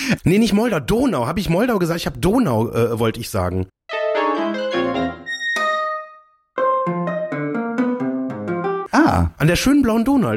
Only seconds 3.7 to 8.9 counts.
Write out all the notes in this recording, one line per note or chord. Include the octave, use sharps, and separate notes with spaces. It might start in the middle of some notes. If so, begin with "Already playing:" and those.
A4 D#5 E5
D4 D#4 G#4 A4 C#5
G#3 E4 G6
C5 F#6
A#1 C4 F4 C#5 G#6 C7
E2 C4 F5 A#6
A#6
D#5
C5
F3
D#5
D3
A#3
B3
C3
G#2
F3
G4